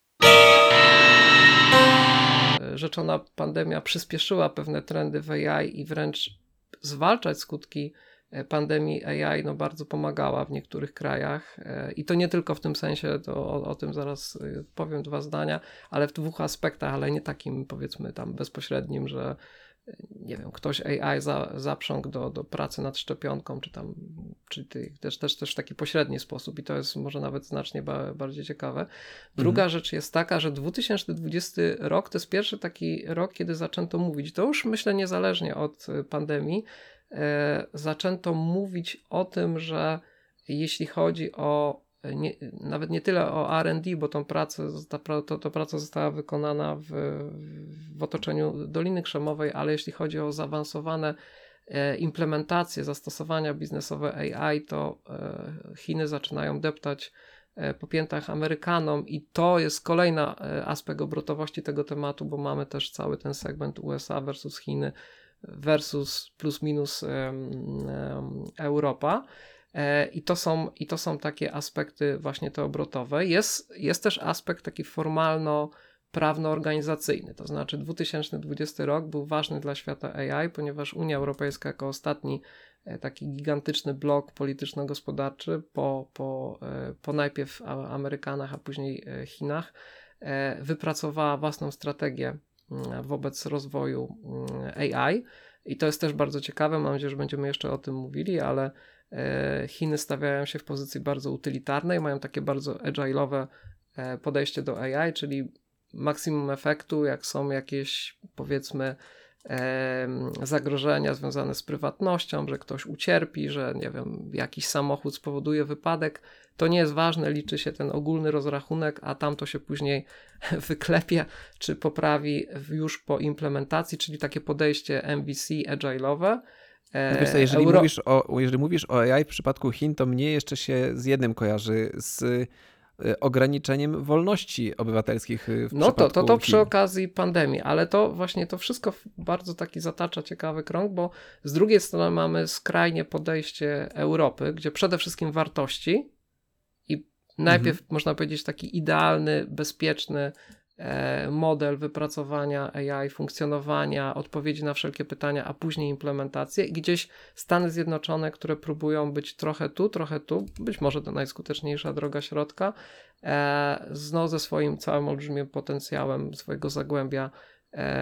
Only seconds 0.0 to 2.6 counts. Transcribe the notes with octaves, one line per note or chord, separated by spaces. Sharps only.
C#4 A#4 D5 E5 D#6
B2 D3 E6 A#6
C4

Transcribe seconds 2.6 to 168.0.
rzeczona pandemia przyspieszyła pewne trendy w AI i wręcz zwalczać skutki pandemii AI no bardzo pomagała w niektórych krajach. I to nie tylko w tym sensie, to o, o, tym zaraz powiem dwa zdania, ale w dwóch aspektach, ale nie takim powiedzmy tam bezpośrednim, że nie wiem, ktoś AI za, zaprzągł do, do pracy nad szczepionką, czy tam, czy ty, też, też, też w taki pośredni sposób i to jest może nawet znacznie ba, bardziej ciekawe. Druga mhm. rzecz jest taka, że 2020 rok to jest pierwszy taki rok, kiedy zaczęto mówić, to już myślę niezależnie od pandemii, e, zaczęto mówić o tym, że jeśli chodzi o nie, nawet nie tyle o R&D, bo tą pracę, ta, to, to praca została wykonana w, w otoczeniu Doliny Krzemowej, ale jeśli chodzi o zaawansowane e, implementacje, zastosowania biznesowe AI, to e, Chiny zaczynają deptać e, po piętach Amerykanom i to jest kolejny aspekt obrotowości tego tematu, bo mamy też cały ten segment USA versus Chiny versus plus minus Europa. E, I to, są, I to są takie aspekty właśnie te obrotowe. Jest, jest też aspekt taki formalno prawno-organizacyjny, to znaczy 2020 rok był ważny dla świata AI, ponieważ Unia Europejska jako ostatni e, taki gigantyczny blok polityczno-gospodarczy po, po, e, po najpierw Amerykanach, a później Chinach wypracowała własną strategię mm, wobec rozwoju mm, AI i to jest też bardzo ciekawe, mam nadzieję, że będziemy jeszcze o tym mówili, ale E, Chiny stawiają się w pozycji bardzo utylitarnej, mają takie bardzo agile'owe e, podejście do AI, czyli maksimum efektu, jak są jakieś powiedzmy zagrożenia związane z prywatnością, że ktoś ucierpi, że nie wiem, jakiś samochód spowoduje wypadek, to nie jest ważne, liczy się ten ogólny rozrachunek, a tam to się później wyklepie, czy poprawi już po implementacji, czyli takie podejście MVC agile'owe, no wiesz co, jeżeli, Euro... mówisz o, jeżeli mówisz o AI w przypadku Chin, to mnie jeszcze się z jednym kojarzy, z e, ograniczeniem wolności obywatelskich w No to, to, to przy okazji pandemii, ale to właśnie to wszystko bardzo taki zatacza ciekawy krąg, bo z drugiej strony mamy skrajnie podejście Europy, gdzie przede wszystkim wartości i najpierw mhm. można powiedzieć taki idealny, bezpieczny model wypracowania AI, funkcjonowania, odpowiedzi na wszelkie pytania, a później implementację i gdzieś Stany Zjednoczone, które próbują być trochę tu, trochę tu, być może to najskuteczniejsza droga środka, e, znowu ze swoim całym olbrzymim potencjałem swojego zagłębia